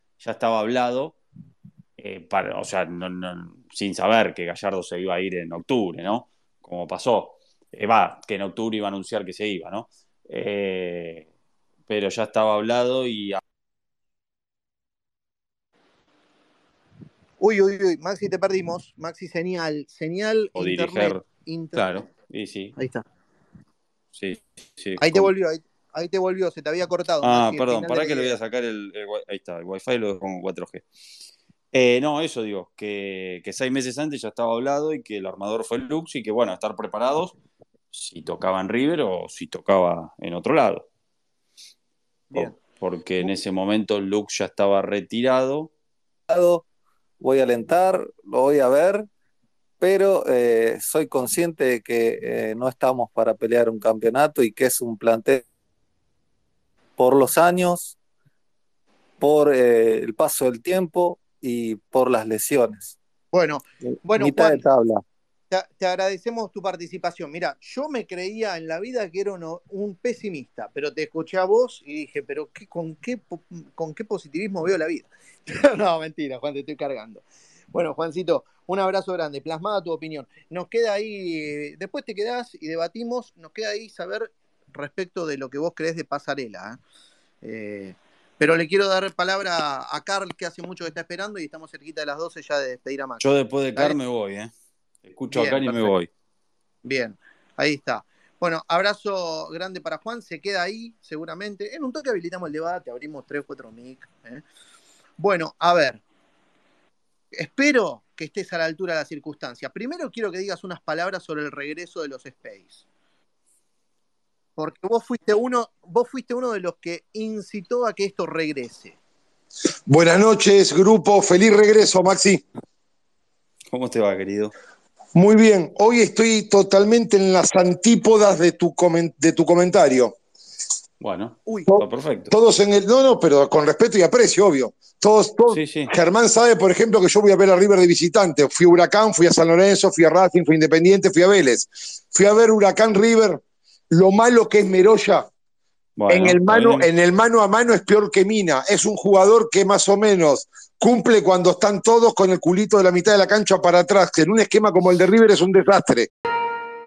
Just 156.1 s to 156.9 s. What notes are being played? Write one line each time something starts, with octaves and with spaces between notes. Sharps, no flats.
A#4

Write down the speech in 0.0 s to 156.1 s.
ya estaba hablado, eh, para, o sea, no- no- sin saber que Gallardo se iba a ir en octubre, ¿no? Como pasó. Va, que en octubre iba a anunciar que se iba, ¿no? Pero ya estaba hablado y Uy, uy, uy, Maxi, te perdimos. Maxi, señal, señal, o internet. dirigir, internet. claro, y sí, Ahí está. sí, sí. Ahí te volvió, ahí, ahí te volvió, se te había cortado. Ah, Maxi, el perdón, para que le voy a sacar el, el ahí está, el wifi lo dejo con 4G. Eh, no, eso digo, que, que seis meses antes ya estaba hablado y que el armador fue Lux y que bueno, estar preparados si tocaba en River o si tocaba en otro lado. Bien. Por- porque en ese momento Lux ya estaba retirado. Voy a alentar, lo voy a ver, pero eh, soy consciente de que eh, no estamos para pelear un campeonato y que es un plantel por los años, por eh, el paso del tiempo y por las lesiones. Bueno, bueno, Mitad Juan, de tabla. Te, te agradecemos tu participación. Mira, yo me creía en la vida que era uno- un pesimista, pero te escuché a vos y dije, pero qué, con, qué, ¿con qué positivismo veo la vida? no, mentira, Juan, te estoy cargando. Bueno, Juancito, un abrazo grande, plasmada tu opinión. Nos queda ahí, eh, después te quedás y debatimos, nos queda ahí saber respecto de lo que vos crees de pasarela. ¿eh? Eh, pero le quiero dar palabra a Carl, que hace mucho que está esperando y estamos cerquita de las 12 ya de despedir a Max. Yo después de Dale. Car me voy, ¿eh? Escucho Bien, a Car y me voy. Bien, ahí está. Bueno, abrazo grande para Juan, se queda ahí seguramente. En un toque habilitamos el debate, abrimos tres o cuatro mic. ¿eh? Bueno, a ver, espero que estés a la altura de la circunstancia. Primero quiero que digas unas palabras sobre el regreso de los Space. Porque vos fuiste uno, vos fuiste uno de los que incitó a que esto regrese. Buenas noches, grupo. Feliz regreso, Maxi. ¿Cómo te va, querido? Muy bien. Hoy estoy totalmente en las antípodas de tu, comen- de tu comentario. Bueno, Uy, está perfecto. Todos en el. No, no, pero con respeto y aprecio, obvio. Todos, todos. Sí, sí. Germán sabe, por ejemplo, que yo voy a ver a River de visitante. Fui a Huracán, fui a San Lorenzo, fui a Racing, fui a Independiente, fui a Vélez. Fui a ver Huracán River. Lo malo que es Meroya, Bueno, en, el mano, en el mano a mano es peor que Mina. Es un jugador que más o menos cumple cuando están todos con el culito de la mitad de la cancha para atrás. que En un esquema como el de River es un desastre.